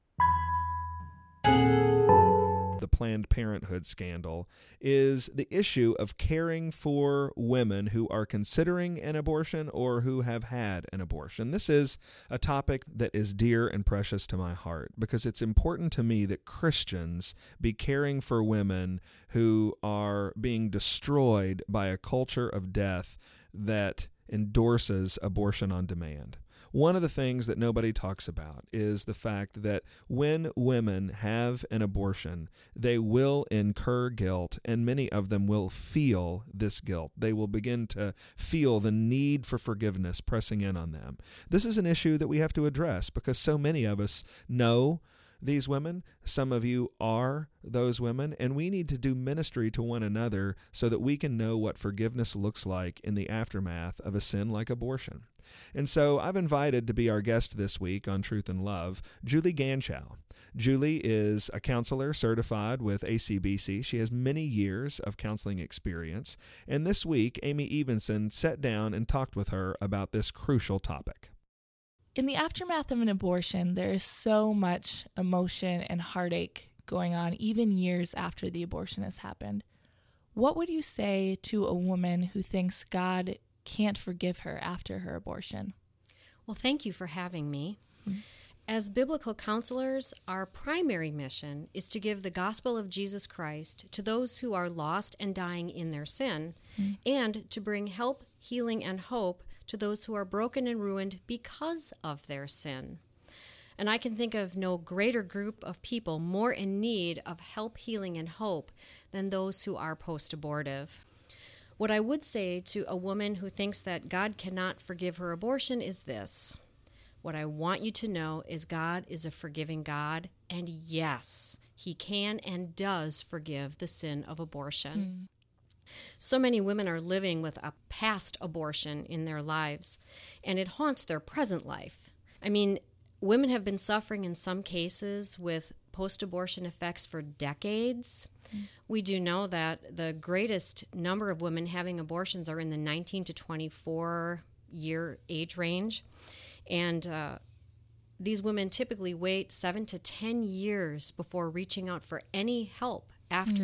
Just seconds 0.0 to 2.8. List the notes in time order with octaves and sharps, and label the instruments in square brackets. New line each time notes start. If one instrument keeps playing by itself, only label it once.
[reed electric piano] E2 B5 G#6
[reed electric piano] D#2 A#2 C4 [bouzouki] G#4 A4 F#5
[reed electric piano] F#2 B4 A5